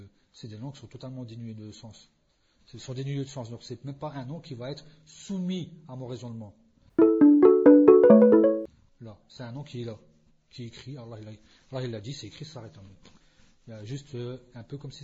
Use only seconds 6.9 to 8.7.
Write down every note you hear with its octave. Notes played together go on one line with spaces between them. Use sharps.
E4 A4
D4
F#4 A4
D4 B4
F#4 A4
B4
A3 C#5
B4
E4 A4
C#5